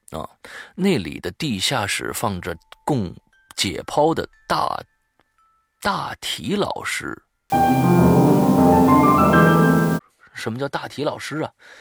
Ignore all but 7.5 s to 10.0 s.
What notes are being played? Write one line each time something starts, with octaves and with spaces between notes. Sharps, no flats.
E2 G5
C3
F3
E1
D3
G3
C4
F2
E2 A5
D3 C6
G3 D6
E1 E6
E3 G6
A3
C4